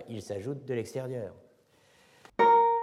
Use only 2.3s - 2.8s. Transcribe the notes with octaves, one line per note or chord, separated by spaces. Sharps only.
A#4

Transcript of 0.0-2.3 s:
il s'ajoute de l'extérieur.